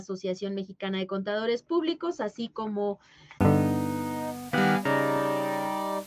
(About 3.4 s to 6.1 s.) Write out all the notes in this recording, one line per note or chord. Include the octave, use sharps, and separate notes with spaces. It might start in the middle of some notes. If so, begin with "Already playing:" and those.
G2 D3 B3 D#4
D#3 G3 B3 G4 F5 F#5 G#5
C#3 G3 D#4 D5 A#5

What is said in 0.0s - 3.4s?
Asociación Mexicana de Contadores Públicos, así como